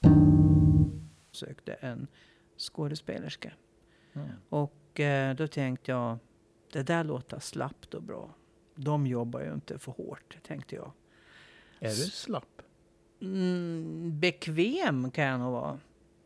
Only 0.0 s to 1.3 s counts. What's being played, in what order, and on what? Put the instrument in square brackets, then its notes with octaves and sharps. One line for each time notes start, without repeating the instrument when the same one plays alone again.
[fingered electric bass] D1 F#2 D#3 D4